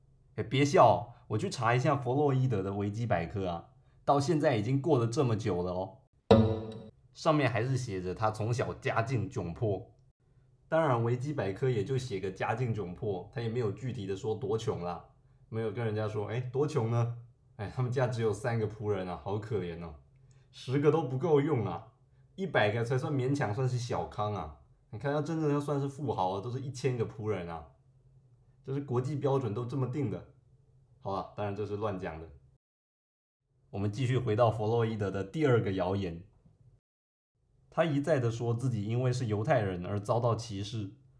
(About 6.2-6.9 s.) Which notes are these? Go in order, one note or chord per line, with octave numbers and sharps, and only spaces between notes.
A2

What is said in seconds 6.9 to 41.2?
上面还是写着他从小家境窘迫。当然，维基百科也就写个家境窘迫，他也没有具体的说多穷啦，没有跟人家说，哎，多穷呢？哎，他们家只有三个仆人啊，好可怜哦，十个都不够用啊，一百个才算勉强算是小康啊。你看，要真正要算是富豪啊，都是一千个仆人啊，这是国际标准都这么定的。好吧，当然这是乱讲的。我们继续回到弗洛伊德的第二个谣言，他一再的说自己因为是犹太人而遭到歧视，